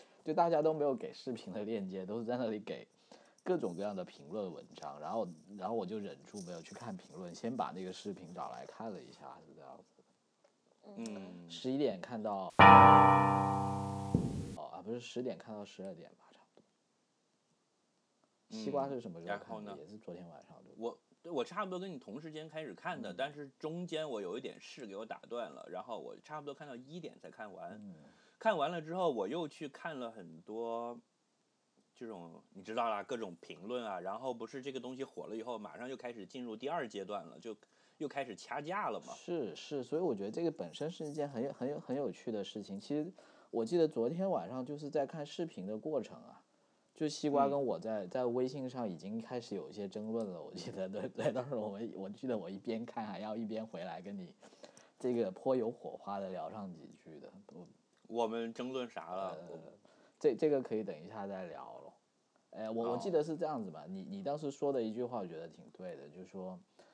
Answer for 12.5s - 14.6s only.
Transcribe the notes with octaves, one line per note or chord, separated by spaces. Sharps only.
G2 C3 A#4 D5 G#5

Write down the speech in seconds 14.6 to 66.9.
啊，不是十点看到十二点吧，差不多。西瓜是什么时候看的？呢也是昨天晚上的？我对我差不多跟你同时间开始看的，但是中间我有一点事给我打断了，然后我差不多看到一点才看完。看完了之后，我又去看了很多这种你知道啦，各种评论啊，然后不是这个东西火了以后，马上就开始进入第二阶段了，就又开始掐架了嘛。是是，所以我觉得这个本身是一件很有很有很有趣的事情。其实我记得昨天晚上就是在看视频的过程啊，就西瓜跟我在、在微信上已经开始有一些争论了。我记得对对，当时我们我记得我一边看还要一边回来跟你这个颇有火花的聊上几句的。我我们争论啥了？我这这个可以等一下再聊了。哎，我我记得是这样子吧，你你当时说的一句话，我觉得挺对的，就是说，